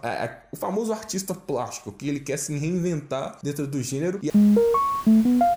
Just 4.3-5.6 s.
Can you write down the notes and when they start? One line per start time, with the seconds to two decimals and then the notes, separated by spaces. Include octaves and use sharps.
4.34 G#3
4.57 A#4
4.74 C#6
5.07 A3
5.25 B3
5.41 F5